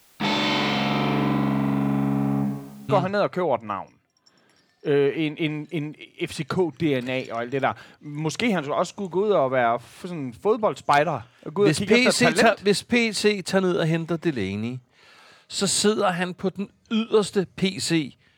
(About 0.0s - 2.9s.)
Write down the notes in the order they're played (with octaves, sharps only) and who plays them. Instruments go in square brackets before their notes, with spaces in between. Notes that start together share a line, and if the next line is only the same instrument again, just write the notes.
[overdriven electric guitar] C#2 A4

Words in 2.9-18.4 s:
går han ned og køber et navn. øh, en, en, en FCK-DNA og alt det der. Måske han skulle også skulle gå ud og være sådan en fodboldspejder. Og gå ud Hvis og kigge efter PC, talent. tager, hvis PC tager ned og henter Delaney, så sidder han på den yderste PC,